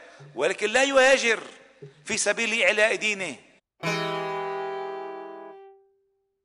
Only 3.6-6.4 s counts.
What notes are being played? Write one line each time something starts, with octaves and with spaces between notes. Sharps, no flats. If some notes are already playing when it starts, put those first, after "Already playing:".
E3 G#3 G4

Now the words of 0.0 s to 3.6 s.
ولكن لا يهاجر في سبيل إعلاء دينه.